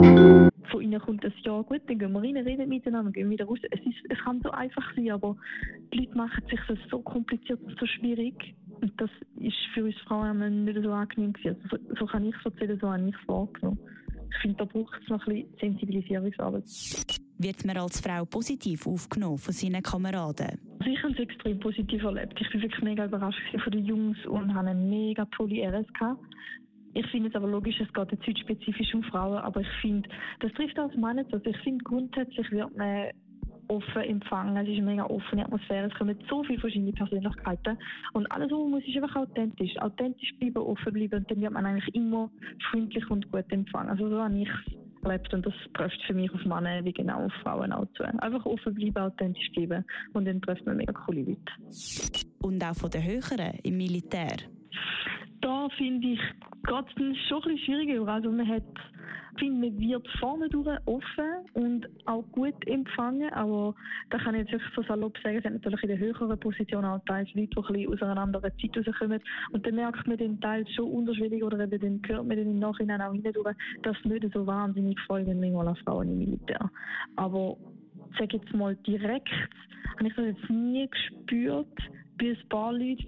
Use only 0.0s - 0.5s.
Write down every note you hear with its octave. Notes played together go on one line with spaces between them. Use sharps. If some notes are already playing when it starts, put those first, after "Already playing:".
Already playing: F2 D#4
F#4